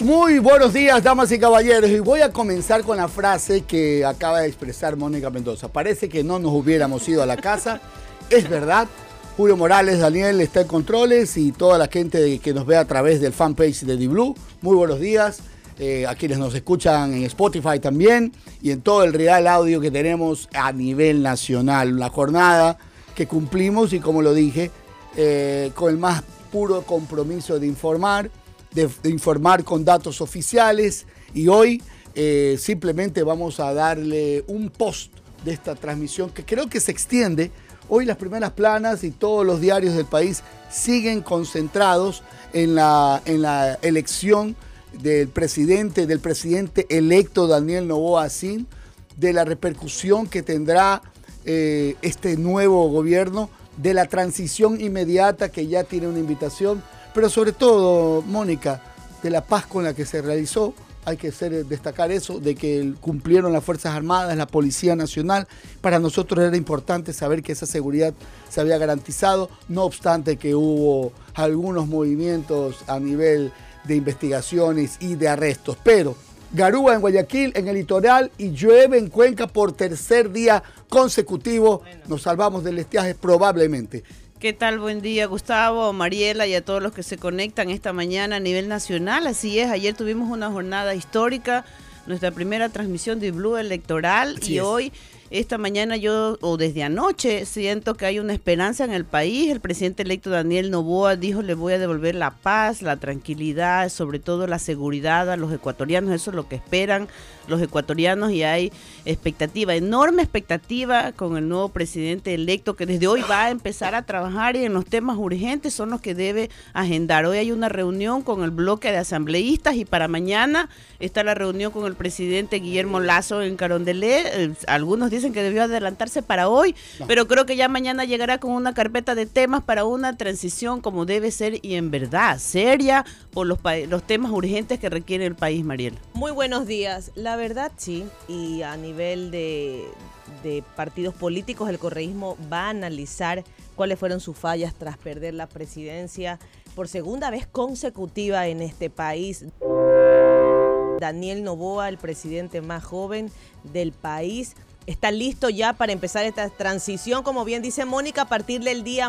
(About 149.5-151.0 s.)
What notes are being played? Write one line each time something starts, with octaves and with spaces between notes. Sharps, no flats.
C3 E4 G4 C5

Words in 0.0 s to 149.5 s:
Muy buenos días, damas y caballeros. Y voy a comenzar con la frase que acaba de expresar Mónica Mendoza. Parece que no nos hubiéramos ido a la casa. Es verdad. Julio Morales, Daniel está en controles y toda la gente que nos ve a través del fanpage de DiBlue. Muy buenos días. Eh, a quienes nos escuchan en Spotify también y en todo el real audio que tenemos a nivel nacional. La jornada que cumplimos y como lo dije, eh, con el más puro compromiso de informar, de, informar con datos oficiales y hoy eh, simplemente vamos a darle un post de esta transmisión que creo que se extiende. Hoy las primeras planas y todos los diarios del país siguen concentrados en la, en la elección del presidente, del presidente electo Daniel Novoa Sin, de la repercusión que tendrá eh, este nuevo gobierno de la transición inmediata que ya tiene una invitación, pero sobre todo, Mónica, de la paz con la que se realizó. Hay que ser, destacar eso, de que cumplieron las Fuerzas Armadas, la Policía Nacional. Para nosotros era importante saber que esa seguridad se había garantizado, no obstante que hubo algunos movimientos a nivel de investigaciones y de arrestos. Pero Garúa en Guayaquil, en el litoral y llueve en Cuenca por tercer día consecutivo. Nos salvamos del estiaje probablemente. ¿Qué tal? Buen día, Gustavo, Mariela y a todos los que se conectan esta mañana a nivel nacional. Así es, ayer tuvimos una jornada histórica, nuestra primera transmisión de Blue Electoral y hoy esta mañana yo, o desde anoche, siento que hay una esperanza en el país. El presidente electo Daniel Novoa dijo, le voy a devolver la paz, la tranquilidad, sobre todo la seguridad a los ecuatorianos. Eso es lo que esperan los ecuatorianos y hay expectativa, enorme expectativa con el nuevo presidente electo que desde hoy va a empezar a trabajar y en los temas urgentes son los que debe agendar. Hoy hay una reunión con el bloque de asambleístas y para mañana está la reunión con el presidente Guillermo Lazo en Carondelet. Eh, algunos dicen que debió adelantarse para hoy, pero creo que ya mañana llegará con una carpeta de temas para una transición como debe ser y en verdad seria por los, los temas urgentes que requiere el país, Mariela. Muy buenos días. La verdad sí, y a nivel de, de partidos políticos el correísmo va a analizar cuáles fueron sus fallas tras perder la presidencia por segunda vez consecutiva en este país.